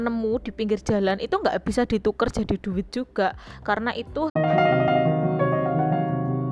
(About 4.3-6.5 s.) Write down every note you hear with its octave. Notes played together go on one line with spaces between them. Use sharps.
D#3 D#5
F5
D#5
F#3
F5
D#5
C3 F5
D#5
C3 F5
D#5
D#3
F#3
C3 C#5
D#5
C3
F5
D#3 F#5
F#3 F5
C3
C3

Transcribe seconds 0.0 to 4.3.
nemu di pinggir jalan itu nggak bisa ditukar jadi duit juga. Karena itu